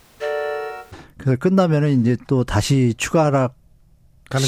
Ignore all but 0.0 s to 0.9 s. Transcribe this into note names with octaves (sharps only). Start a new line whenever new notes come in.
F#4 A4 A#4 D5 E6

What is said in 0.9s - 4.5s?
그래서 끝나면은 이제 또 다시 추가 하락 가능성이.